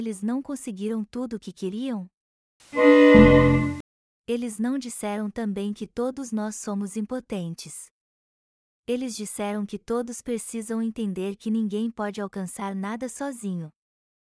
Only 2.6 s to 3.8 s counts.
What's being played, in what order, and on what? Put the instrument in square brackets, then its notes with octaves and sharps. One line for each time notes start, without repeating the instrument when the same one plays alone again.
[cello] D4 [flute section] B4 D#5 C6
[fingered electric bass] F1 A3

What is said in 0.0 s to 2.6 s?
eles não conseguiram tudo o que queriam?